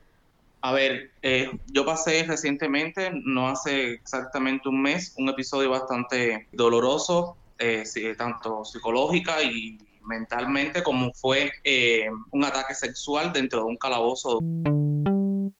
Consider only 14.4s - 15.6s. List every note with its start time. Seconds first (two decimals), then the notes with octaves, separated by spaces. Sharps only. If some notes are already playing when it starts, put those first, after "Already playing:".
Already playing: E3
14.66 D3
15.06 G3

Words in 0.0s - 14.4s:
A ver, eh, yo pasé recientemente, no hace exactamente un mes, un episodio bastante doloroso, eh, tanto psicológica y mentalmente, como fue eh, un ataque sexual dentro de un calabozo de